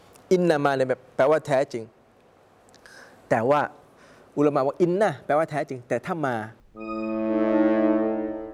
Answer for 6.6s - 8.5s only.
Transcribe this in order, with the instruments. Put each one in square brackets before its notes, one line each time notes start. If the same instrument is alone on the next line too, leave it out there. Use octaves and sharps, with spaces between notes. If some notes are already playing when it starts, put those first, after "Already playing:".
[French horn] A2 [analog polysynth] D#6 D#7
[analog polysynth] D#4 A4